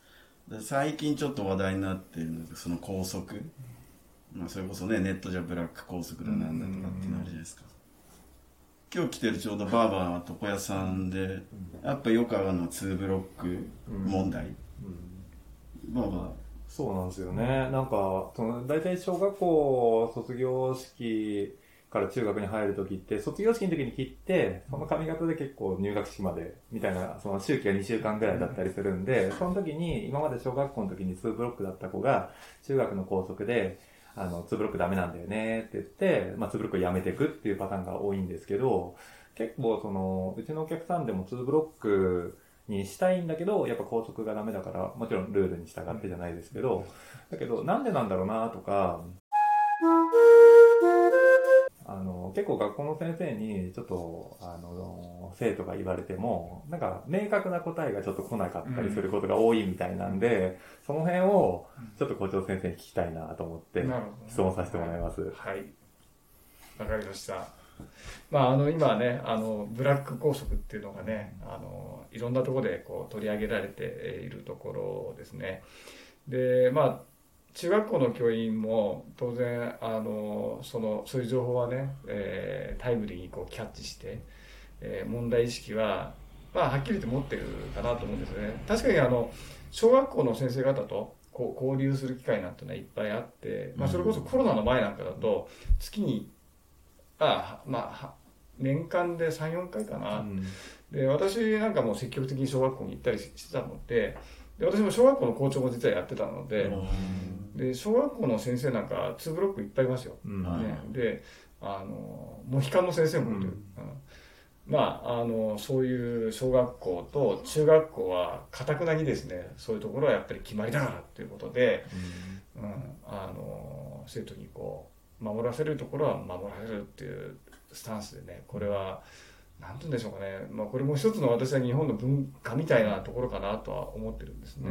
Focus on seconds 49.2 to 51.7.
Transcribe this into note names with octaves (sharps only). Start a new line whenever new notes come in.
G#5
E4
A#4
F4
C5
C5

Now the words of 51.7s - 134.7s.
あの、結構学校の先生に、ちょっと、あの、生徒が言われても、なんか、明確な答えがちょっと来なかったりすることが多いみたいなんで、その辺を、ちょっと校長先生に聞きたいなと思って、質問させてもらいます。はい。わかりました。まあ、あの、今ね、あの、ブラック校則っていうのがね、あの、いろんなところでこう取り上げられているところですね。で、まあ、中学校の教員も当然、あの、その、そういう情報はね、えータイムリーにこうキャッチして、えー問題意識は、まあ、はっきりと持ってるかなと思うんですね。確かにあの、小学校の先生方とこう交流する機会なんてのはいっぱいあって、まあ、それこそコロナの前なんかだと、月に、あまあは、年間で3、4回かな。うん。で、私なんかも積極的に小学校に行ったりしてたので、で、私も小学校の校長も実はやってたので、で、小学校の先生なんか2ブロックいっぱいいますよ。うん。はい。ね、で、あの、モヒカンの先生もいる。うん。うん。まあ、あの、そういう小学校と中学校は、かたくなにですね、そういうところはやっぱり決まりだからっていうことで、うん、あの、生徒にこう、守らせるところは守らせるっていうスタンスでね、これは、なんて言うんでしょうかね。まあ、これも一つの私は日本の文化みたいなところかなとは思ってるんですね。